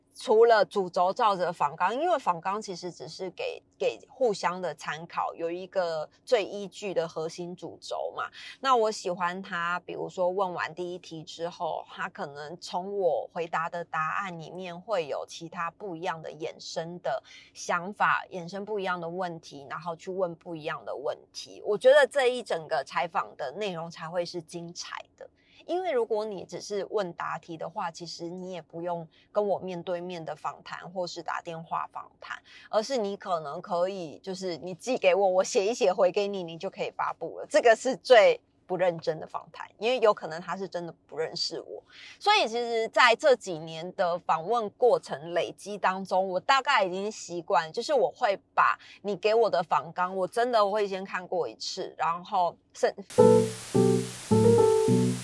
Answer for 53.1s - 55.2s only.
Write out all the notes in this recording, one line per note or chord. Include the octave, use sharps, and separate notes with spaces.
A#2 F#3 A4 B4
B2 F#3 G4 A4
A2 F#3 A4
A#4
G4 A4
B2 F#3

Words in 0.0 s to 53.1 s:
除了主轴照着仿纲，因为仿纲其实只是给给互相的参考，有一个最依据的核心主轴嘛。那我喜欢他，比如说问完第一题之后，他可能从我回答的答案里面会有其他不一样的衍生的想法，衍生不一样的问题，然后去问不一样的问题。我觉得这一整个采访的内容才会是精彩的。因为如果你只是问答题的话，其实你也不用跟我面对面的访谈，或是打电话访谈，而是你可能可以，就是你寄给我，我写一写回给你，你就可以发布了。这个是最。不认真的访谈，因为有可能他是真的不认识我，所以其实在这几年的访问过程累积当中，我大概已经习惯，就是我会把你给我的访纲，我真的会先看过一次，然后甚